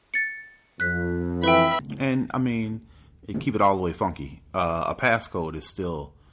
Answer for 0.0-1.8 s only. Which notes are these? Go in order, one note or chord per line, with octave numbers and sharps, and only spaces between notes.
A6 C#7
F2 F#6 B6
E3 B4 E5 G5 B5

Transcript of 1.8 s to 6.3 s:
And I mean, keep it all the way funky. Uh, a passcode is still